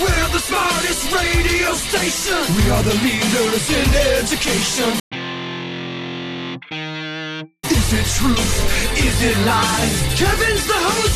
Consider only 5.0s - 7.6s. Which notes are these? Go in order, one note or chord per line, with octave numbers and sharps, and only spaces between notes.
C3 F3
D#3